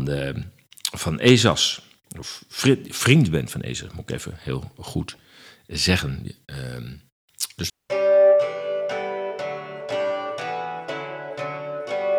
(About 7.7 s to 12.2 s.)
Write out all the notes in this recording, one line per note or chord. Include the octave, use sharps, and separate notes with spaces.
G3 C#4 G4
E3 A3 D4
G3 B3 E4 A4
D3 F#3 A3
A2 G3 D4
E3 B3 F#4
D3 F#3 C#4 E4
D3 F#3 C#4
G3 B3 F#4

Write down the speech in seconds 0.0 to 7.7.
de, van ESA's. Of vriend bent van ESA's, moet ik even heel goed zeggen. Uh, dus